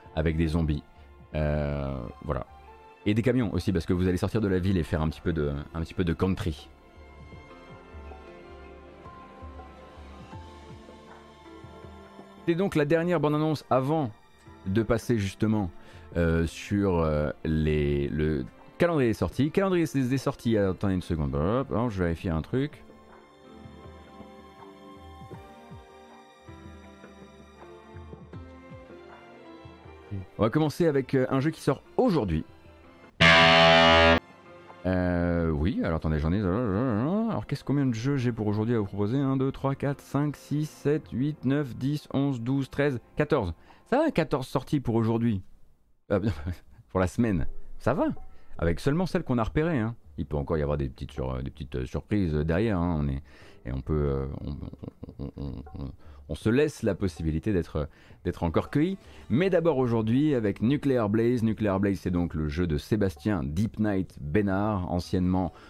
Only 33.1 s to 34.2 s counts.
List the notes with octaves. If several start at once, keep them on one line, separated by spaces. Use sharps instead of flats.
E2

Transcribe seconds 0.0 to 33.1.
avec des zombies. Euh, voilà. Et des camions aussi, parce que vous allez sortir de la ville et faire un petit peu de, un petit peu de country. C'est donc la dernière bande-annonce avant de passer justement euh, sur euh, les, le calendrier des sorties. Calendrier des sorties, attendez une seconde, Hop, hein, je vais vérifier un truc. On va commencer avec euh, un jeu qui sort aujourd'hui.